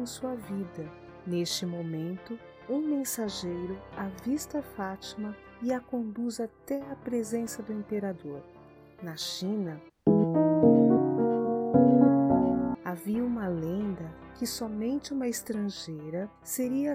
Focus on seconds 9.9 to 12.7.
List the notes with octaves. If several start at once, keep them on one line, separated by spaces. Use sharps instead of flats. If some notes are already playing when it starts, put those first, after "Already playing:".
E3 G#3
D#4
C#3 A#3
F#4
A#3
A#3
C#3 B3
C#4
B1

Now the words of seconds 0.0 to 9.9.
em sua vida. Neste momento, um mensageiro avista Fátima e a conduz até a presença do imperador. Na China,